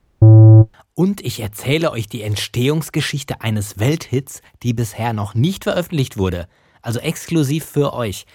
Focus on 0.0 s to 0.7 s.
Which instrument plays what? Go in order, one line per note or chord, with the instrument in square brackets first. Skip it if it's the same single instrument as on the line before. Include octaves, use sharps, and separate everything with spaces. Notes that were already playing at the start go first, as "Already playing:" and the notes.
[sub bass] A2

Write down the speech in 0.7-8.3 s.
Und ich erzähle euch die Entstehungsgeschichte eines Welthits, die bisher noch nicht veröffentlicht wurde also exklusiv für euch.